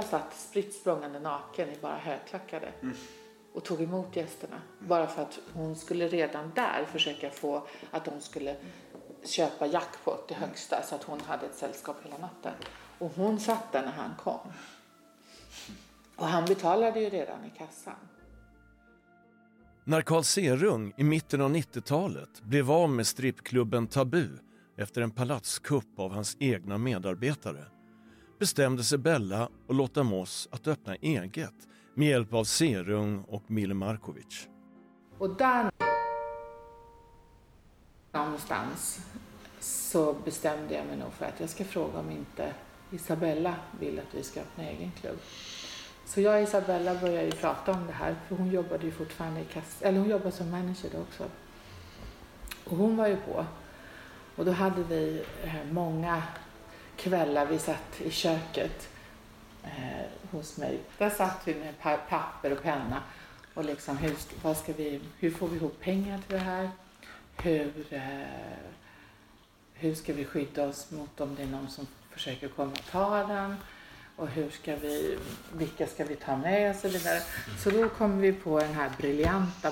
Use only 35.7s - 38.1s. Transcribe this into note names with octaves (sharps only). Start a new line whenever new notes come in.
A#4 D5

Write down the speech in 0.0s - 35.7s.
satt spritt språngande naken i bara högklackade och tog emot gästerna. Bara för att hon skulle redan där försöka få att de skulle köpa jackpot till högsta så att hon hade ett sällskap hela natten. Och hon satt där när han kom. Och han betalade ju redan i kassan. När Carl Serung i mitten av 90-talet blev av med strippklubben Tabu efter en palatskupp av hans egna medarbetare bestämde sig Bella och Lotta Moss att öppna eget med hjälp av Serung och Mille Markovic. Och där